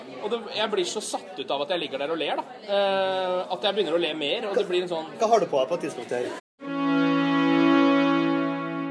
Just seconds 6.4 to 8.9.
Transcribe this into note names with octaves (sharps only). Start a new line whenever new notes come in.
E3 C#4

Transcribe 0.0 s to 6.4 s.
Og det, jeg blir så satt ut av at jeg ligger der og ler, da. Eh, at jeg begynner å le mer, og det blir en sånn Hva har du på deg på et tidspunkt her?